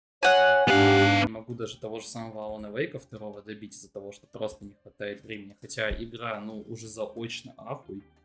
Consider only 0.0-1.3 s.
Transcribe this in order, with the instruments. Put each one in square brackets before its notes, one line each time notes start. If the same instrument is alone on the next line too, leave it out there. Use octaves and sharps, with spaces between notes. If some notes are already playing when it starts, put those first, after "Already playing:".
[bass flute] C#5 [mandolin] F#5 G#5
[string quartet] G#2 D4 F#6 [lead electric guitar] B3 F5 [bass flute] G4